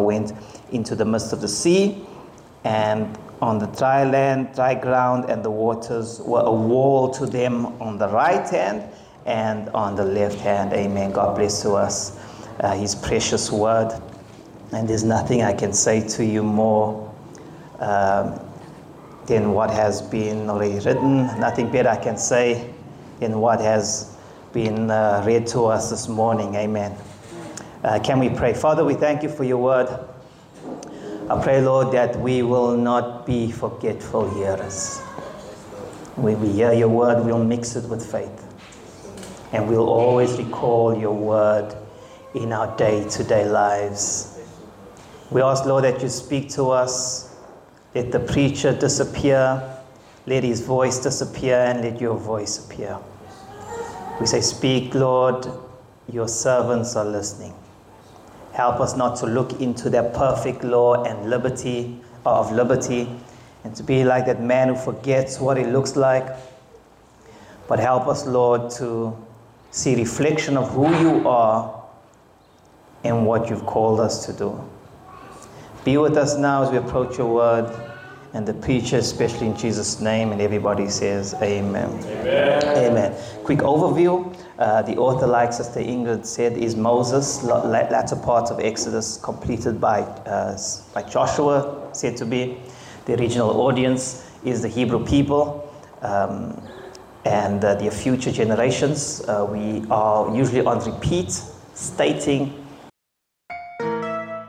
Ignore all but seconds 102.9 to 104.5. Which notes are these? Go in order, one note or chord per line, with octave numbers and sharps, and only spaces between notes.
F5 C#7
A2 E3 A#4
E5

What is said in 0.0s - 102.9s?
went into the midst of the sea, and on the dry land, dry ground, and the waters were a wall to them on the right hand and on the left hand. Amen. God bless to us uh, His precious word. And there's nothing I can say to you more um, than what has been already written. Nothing better I can say than what has been uh, read to us this morning. Amen. Uh, can we pray? Father, we thank you for your word. I pray, Lord, that we will not be forgetful hearers. When we hear your word, we'll mix it with faith. And we'll always recall your word in our day to day lives. We ask, Lord, that you speak to us. Let the preacher disappear. Let his voice disappear and let your voice appear. We say, Speak, Lord. Your servants are listening. Help us not to look into that perfect law and liberty of liberty and to be like that man who forgets what it looks like. But help us, Lord, to see reflection of who you are and what you've called us to do. Be with us now as we approach your word and the preacher, especially in Jesus' name. And everybody says, Amen. Amen. Amen. Quick overview. Uh, the author, like Sister Ingrid said, is Moses, latter part of Exodus, completed by, uh, by Joshua, said to be. The original audience is the Hebrew people um, and uh, their future generations. Uh, we are usually on repeat stating